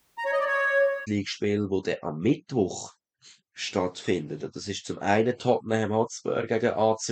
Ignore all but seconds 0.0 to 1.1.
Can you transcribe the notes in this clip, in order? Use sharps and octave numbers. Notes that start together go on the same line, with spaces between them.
A#5
C#5
D#5
D5
C#5